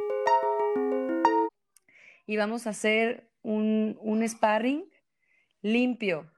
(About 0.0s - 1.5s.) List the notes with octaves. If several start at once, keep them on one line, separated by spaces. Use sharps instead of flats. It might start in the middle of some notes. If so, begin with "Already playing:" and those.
Already playing: G#4
C5
E5 A#5
G#4
G#4
C4
C5
E4
A4 A#5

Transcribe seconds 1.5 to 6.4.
y vamos a hacer un, un sparring limpio.